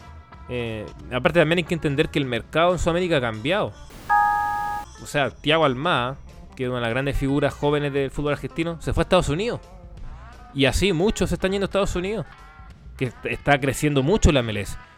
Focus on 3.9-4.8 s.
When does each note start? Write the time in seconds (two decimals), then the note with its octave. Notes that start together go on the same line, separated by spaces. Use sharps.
4.10 G#5 A#5 D#6 G#6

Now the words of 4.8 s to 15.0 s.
O sea, Tiago Almada, que es una de las grandes figuras jóvenes del fútbol argentino, se fue a Estados Unidos. Y así muchos están yendo a Estados Unidos. Que está creciendo mucho la MLS.